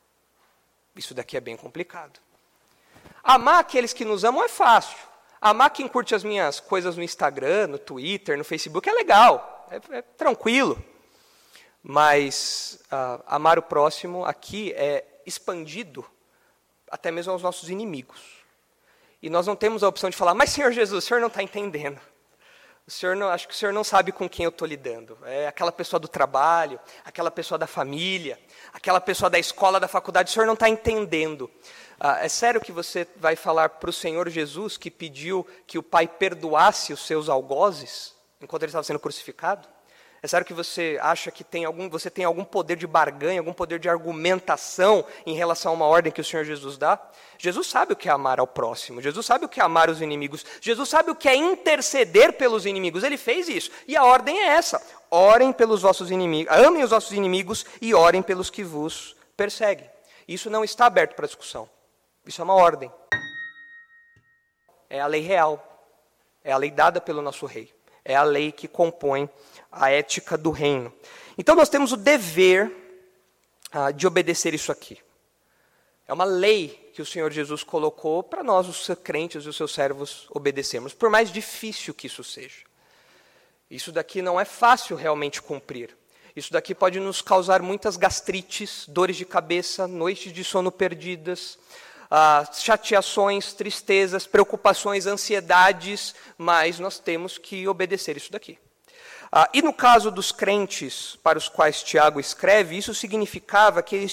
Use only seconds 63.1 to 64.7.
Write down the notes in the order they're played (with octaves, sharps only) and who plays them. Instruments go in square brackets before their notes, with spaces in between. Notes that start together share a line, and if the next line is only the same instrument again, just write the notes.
[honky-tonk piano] A#6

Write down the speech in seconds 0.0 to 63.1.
Isso daqui é bem complicado. Amar aqueles que nos amam é fácil. Amar quem curte as minhas coisas no Instagram, no Twitter, no Facebook é legal, é, é tranquilo. Mas uh, amar o próximo aqui é expandido até mesmo aos nossos inimigos. E nós não temos a opção de falar, mas Senhor Jesus, o Senhor não está entendendo. O senhor não, acho que o senhor não sabe com quem eu estou lidando. É aquela pessoa do trabalho, aquela pessoa da família, aquela pessoa da escola, da faculdade. O senhor não está entendendo. Ah, é sério que você vai falar para o Senhor Jesus que pediu que o Pai perdoasse os seus algozes enquanto ele estava sendo crucificado? É sério que você acha que tem algum, você tem algum poder de barganha, algum poder de argumentação em relação a uma ordem que o Senhor Jesus dá? Jesus sabe o que é amar ao próximo, Jesus sabe o que é amar os inimigos, Jesus sabe o que é interceder pelos inimigos, ele fez isso. E a ordem é essa: orem pelos vossos inimigos, amem os vossos inimigos e orem pelos que vos perseguem. Isso não está aberto para discussão. Isso é uma ordem,